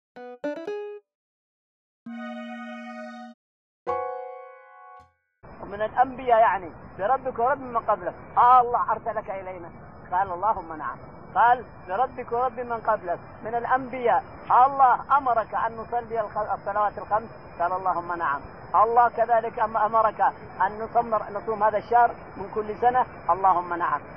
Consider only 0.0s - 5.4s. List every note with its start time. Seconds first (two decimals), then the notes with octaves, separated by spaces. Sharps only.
0.16 B3
0.44 D4
0.56 E4
0.67 G#4
2.06 A#3 D#5 F#5
3.87 B4 C5 F#5 G#5 C#6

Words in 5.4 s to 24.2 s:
ومن الأنبياء يعني. بربك ورب من قبلك. آه الله أرسلك إلينا. قال اللهم نعم. قال بربك ورب من قبلك من الأنبياء. الله أمرك أن نصلي الصلوات الخمس؟ قال اللهم نعم. الله كذلك أمرك أن نصوم نصوم هذا الشهر من كل سنة؟ اللهم نعم.